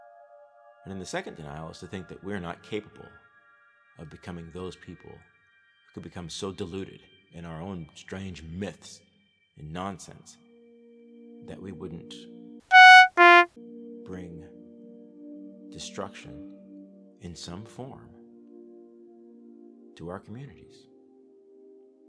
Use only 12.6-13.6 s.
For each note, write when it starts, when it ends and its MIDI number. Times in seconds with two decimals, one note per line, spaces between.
12.73 13.03 78
13.18 13.40 65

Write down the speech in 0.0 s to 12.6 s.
And then the second denial is to think that we're not capable of becoming those people who could become so deluded in our own strange myths and nonsense that we wouldn't